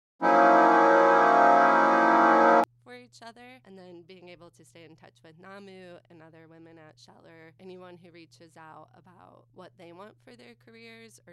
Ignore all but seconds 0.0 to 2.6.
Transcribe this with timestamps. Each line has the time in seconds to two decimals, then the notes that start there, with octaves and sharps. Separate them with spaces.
0.22 F3 F#3 A#3 C#4 D#4 E4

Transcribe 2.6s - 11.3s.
for each other, and then being able to stay in touch with Nammu and other women at Scheller, anyone who reaches out about what they want for their careers or